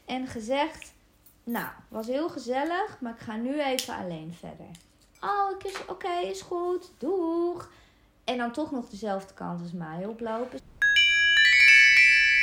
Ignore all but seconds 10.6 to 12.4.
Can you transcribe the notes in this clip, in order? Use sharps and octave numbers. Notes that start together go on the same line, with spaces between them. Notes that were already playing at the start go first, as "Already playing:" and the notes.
G#6
D7 F#7
A6
B6
C#7
D7
C#7 E7
B6 D7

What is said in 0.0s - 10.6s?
En gezegd, nou, was heel gezellig, maar ik ga nu even alleen verder. Oh, ik is oké, is goed, doeg. En dan toch nog dezelfde kant als mij oplopen.